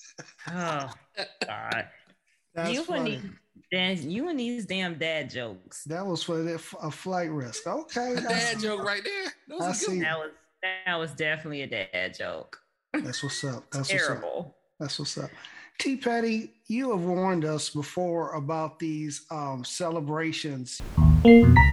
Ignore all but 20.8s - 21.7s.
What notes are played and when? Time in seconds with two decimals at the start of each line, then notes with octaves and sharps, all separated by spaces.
20.97 A1 D#2
21.25 A#3 C7
21.43 F2 B2
21.56 C#2 A#5 B6